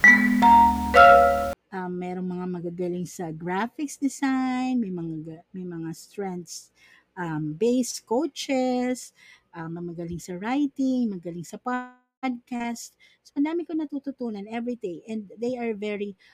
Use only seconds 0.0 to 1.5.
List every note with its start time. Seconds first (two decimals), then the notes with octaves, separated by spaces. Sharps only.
0.04 G#3 B3
0.42 D2 A#5
0.94 B4 C#5 F5 E6 F6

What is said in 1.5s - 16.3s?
Um, merong mga magagaling sa graphics design, may mga may mga strengths um, based coaches, um, magaling sa writing, magaling sa podcast. So, ang dami ko natututunan every day and they are very